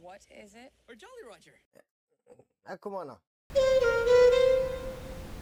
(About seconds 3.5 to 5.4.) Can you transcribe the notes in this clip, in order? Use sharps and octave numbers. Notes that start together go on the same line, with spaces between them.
C#5
C5
B4
A#4
B4
C5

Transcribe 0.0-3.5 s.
What is it? Or Jolly Roger. Acum, na,